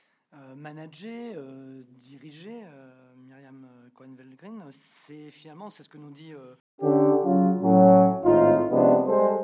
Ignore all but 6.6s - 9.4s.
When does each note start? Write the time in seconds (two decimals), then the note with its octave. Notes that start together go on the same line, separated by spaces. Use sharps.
6.81 D3 C#4 G4
7.24 C#3 F#3 F4
7.62 A2 F#3 C#4
8.25 G#1 A2 D#4 F4
8.71 C3 F3 G#3 B3 C#4 D4
9.07 G3 G#3 A4 C5